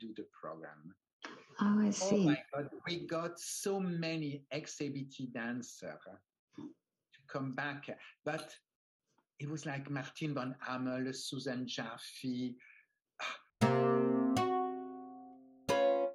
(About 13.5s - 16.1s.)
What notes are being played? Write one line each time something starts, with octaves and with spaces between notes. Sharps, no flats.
C3 A#3 C4
F#4
C#4 F4 B4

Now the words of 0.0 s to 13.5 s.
do the program. Oh, I see. Oh my God, we got so many ex-ABT dancers to come back. But it was like Martine van Hamel, Susan Jaffe,